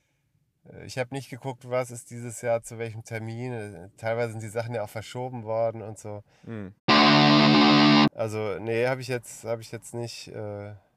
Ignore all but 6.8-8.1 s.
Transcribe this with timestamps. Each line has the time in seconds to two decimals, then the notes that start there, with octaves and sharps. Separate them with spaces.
6.89 D2 D3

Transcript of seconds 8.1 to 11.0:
Also, nee, habe ich jetzt, habe ich jetzt nicht äh,